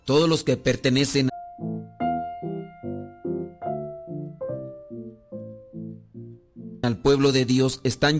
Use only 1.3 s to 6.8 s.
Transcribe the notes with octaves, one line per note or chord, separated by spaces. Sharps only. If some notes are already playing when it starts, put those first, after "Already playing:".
Already playing: F5
A2 E3 A3
E2 F5
E3 G3
G1
F2 E3 G3
F5
D2 E5
D3 F3
C5
C2 D5
A#2 A3
A1 C5
A2 E3 A3
A#1
A#2 F3 A3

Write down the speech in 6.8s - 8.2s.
al pueblo de Dios están